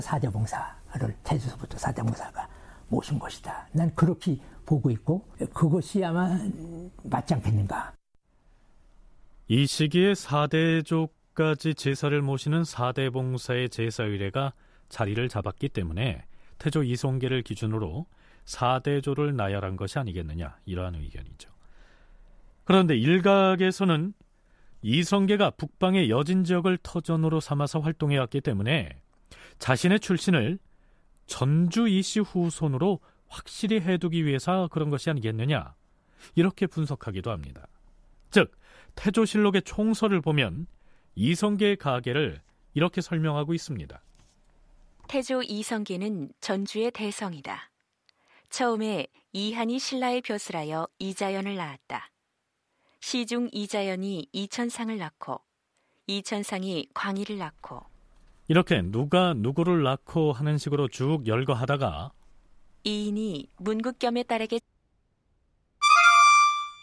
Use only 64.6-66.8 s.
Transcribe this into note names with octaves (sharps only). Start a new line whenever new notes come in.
D6
D#6
F5
D6